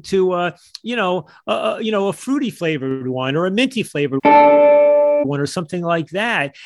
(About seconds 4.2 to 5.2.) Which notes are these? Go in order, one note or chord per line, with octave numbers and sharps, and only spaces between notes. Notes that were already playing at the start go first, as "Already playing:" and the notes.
D4 A4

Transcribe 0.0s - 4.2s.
to uh, you know uh, you know a fruity flavored one or a minty flavored